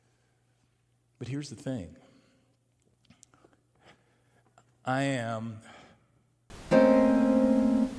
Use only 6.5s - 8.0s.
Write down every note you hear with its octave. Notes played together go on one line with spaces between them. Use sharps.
A3 A#3 C4 C#4 C5 D#5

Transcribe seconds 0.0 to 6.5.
But here's the thing I am,